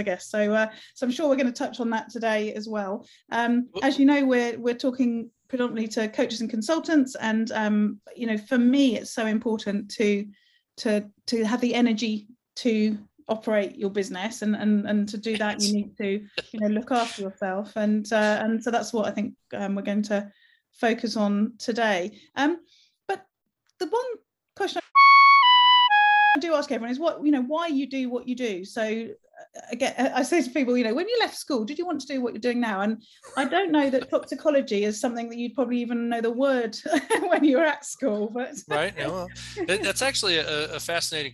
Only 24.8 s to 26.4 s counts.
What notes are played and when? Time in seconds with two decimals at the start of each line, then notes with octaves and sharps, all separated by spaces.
24.95 C#6
25.43 B5
25.89 G#5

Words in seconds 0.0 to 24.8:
guess. So, uh, so I'm sure we're going to touch on that today as well. Um, as you know, we're we're talking predominantly to coaches and consultants, and um, you know, for me, it's so important to to to have the energy to operate your business and and and to do that you need to you know look after yourself. And uh, and so that's what i think um, we're going to focus on today. Um, but the one question